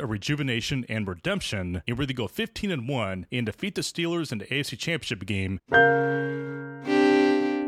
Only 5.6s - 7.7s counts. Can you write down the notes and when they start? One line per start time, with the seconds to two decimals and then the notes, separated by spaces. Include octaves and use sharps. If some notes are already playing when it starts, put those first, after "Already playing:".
5.72 C#3 A#4 F5 G6
6.85 C4 D4 G4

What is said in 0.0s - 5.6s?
of rejuvenation and redemption, in where they go 15 and 1 and defeat the Steelers in the AFC Championship game,